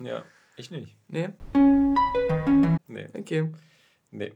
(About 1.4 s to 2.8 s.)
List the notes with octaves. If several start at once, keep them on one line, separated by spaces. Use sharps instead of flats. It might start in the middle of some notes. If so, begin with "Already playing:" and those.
C#4
B5
B4
D#3
C#4
E3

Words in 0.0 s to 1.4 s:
Ja, ich nicht. Nee?